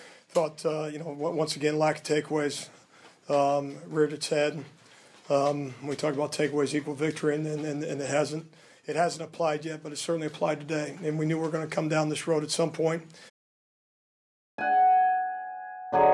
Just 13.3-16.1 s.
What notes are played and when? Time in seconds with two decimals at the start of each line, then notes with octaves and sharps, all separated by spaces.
14.58 F#5 G#5
15.92 D3 F#3 D#4 G#4